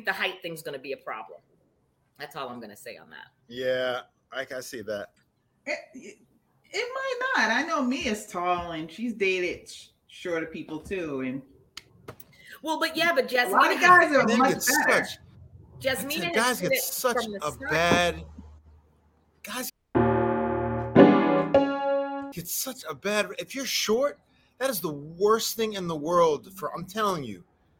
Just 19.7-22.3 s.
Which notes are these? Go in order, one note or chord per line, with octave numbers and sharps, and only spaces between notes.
D#2 A#2
E3 G3 G#3 B3 C#4 D4
C#4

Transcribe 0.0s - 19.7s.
the height thing's going to be a problem. That's all I'm going to say on that. Yeah, I can see that. It, it, it might not. I know Mia's tall and she's dated sh- shorter people too. And Well, but yeah, but a lot of guys are much get better. such Jasmina, has guys get such a start. bad guys